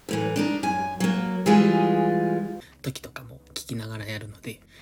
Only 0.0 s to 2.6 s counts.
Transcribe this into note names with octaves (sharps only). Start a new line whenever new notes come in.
F#2 A2 E3
D4 D#4 A#4
F#2 G#5
F#3 A#3
E3 G3 G#3 F4 G#4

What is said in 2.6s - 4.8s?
時とかも聞きながらやるので、